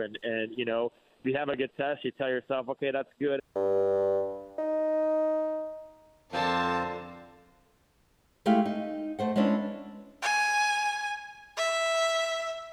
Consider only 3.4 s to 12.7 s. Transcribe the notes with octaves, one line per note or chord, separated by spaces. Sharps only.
G2
D#4
F2 D3 A#3 C4 F4 C5 A5
G#3 A3 E4 G4 F5
D#4
A3 C5 F#5
G#3 B3 C#4 D4 E4
G#5
E5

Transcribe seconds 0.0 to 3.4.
And and you know, if you have a good test, you tell yourself, okay, that's good.